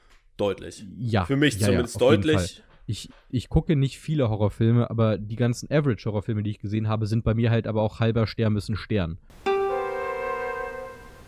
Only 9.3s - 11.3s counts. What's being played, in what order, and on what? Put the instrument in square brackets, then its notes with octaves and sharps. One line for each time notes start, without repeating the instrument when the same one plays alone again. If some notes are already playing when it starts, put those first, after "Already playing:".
[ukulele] G4
[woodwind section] B3 A#4 C5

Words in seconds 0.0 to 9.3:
Deutlich. Ja. Für mich ja, zumindest deutlich. Ich, ich gucke nicht viele Horrorfilme, aber die ganzen Average-Horrorfilme, die ich gesehen habe, sind bei mir halt aber auch halber Stern bis ein Stern.